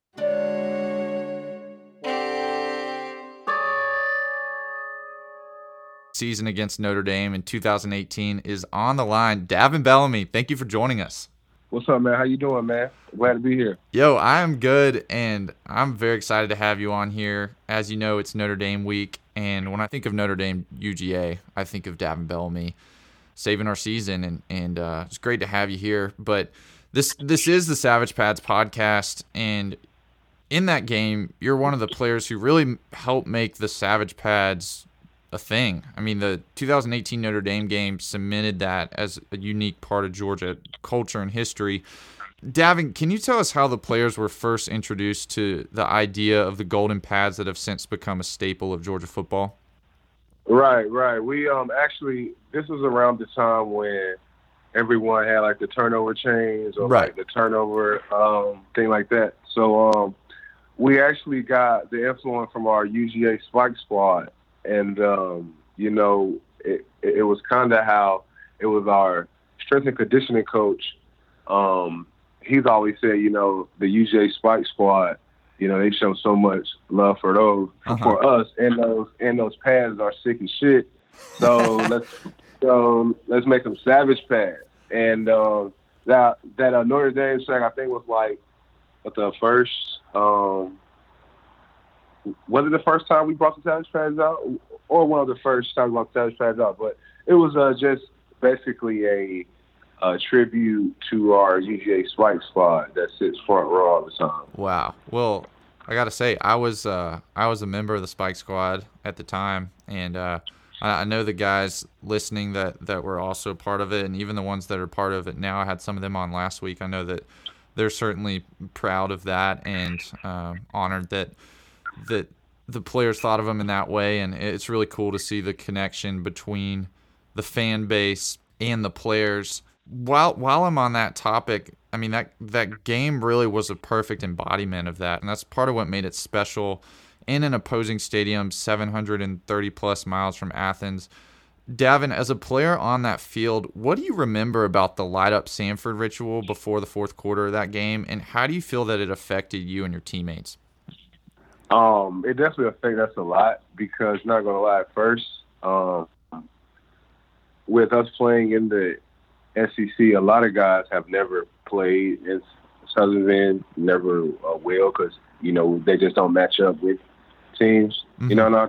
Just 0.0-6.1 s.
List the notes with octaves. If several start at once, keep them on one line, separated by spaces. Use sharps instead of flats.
D3 G#3 D4 F#4 C#5 D5
D3 C4 G4
G#4 C#5 D5